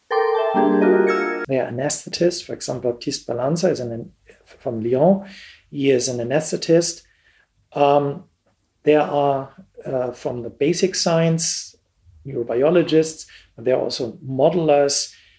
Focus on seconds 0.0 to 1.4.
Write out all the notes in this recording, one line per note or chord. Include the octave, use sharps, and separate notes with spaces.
A4 A#4 G5 C6 D6
E5 G5 A5
G3 A#3 D4 G4 G#4
F4 F#4 A#4 D#5
E6 F6 G#6 A#6 C#7